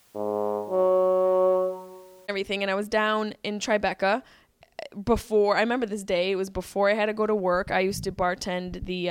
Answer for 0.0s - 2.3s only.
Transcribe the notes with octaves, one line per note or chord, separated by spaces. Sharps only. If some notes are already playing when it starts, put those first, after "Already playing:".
G#2
F#3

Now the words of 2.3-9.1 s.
everything, and I was down in Tribeca before. I remember this day. It was before I had to go to work. I used to bartend the